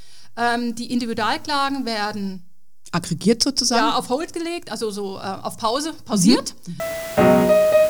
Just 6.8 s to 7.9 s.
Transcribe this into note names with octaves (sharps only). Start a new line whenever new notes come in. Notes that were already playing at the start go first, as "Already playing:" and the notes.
Already playing: E5
C#2 B2 F#3 D#5
D#5
D#5